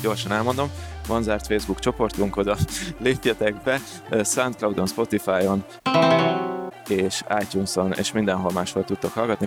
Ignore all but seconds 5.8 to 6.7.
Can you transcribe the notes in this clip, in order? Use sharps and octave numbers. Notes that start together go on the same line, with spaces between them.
C4
E3
C4
C3
F#3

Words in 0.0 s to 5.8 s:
gyorsan elmondom. Van zárt Facebook csoportunk, oda lépjetek be. Soundcloudon, Spotify-on